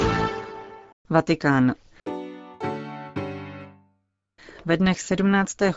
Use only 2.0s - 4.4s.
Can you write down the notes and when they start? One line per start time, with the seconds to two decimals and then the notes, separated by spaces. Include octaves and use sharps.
2.06 F#3 B3 D4
2.60 D3 A3 C#4 F#4 A4
3.16 G2 D3 G3 C#4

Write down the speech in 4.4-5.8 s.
Ve dnech 17.